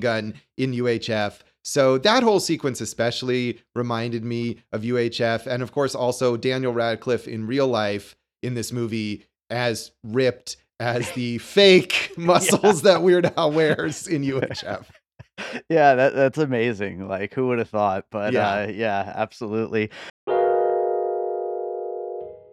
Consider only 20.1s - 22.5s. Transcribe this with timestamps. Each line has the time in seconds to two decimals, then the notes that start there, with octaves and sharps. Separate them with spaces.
20.27 F#4 G#4 A#4 B4 D#5 F5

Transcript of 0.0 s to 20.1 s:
gun in UHF. So that whole sequence especially reminded me of UHF. And of course, also Daniel Radcliffe in real life in this movie as ripped as the fake muscles that Weird Al wears in UHF. Yeah, that that's amazing. Like, who would have thought? But Yeah. uh, yeah, absolutely.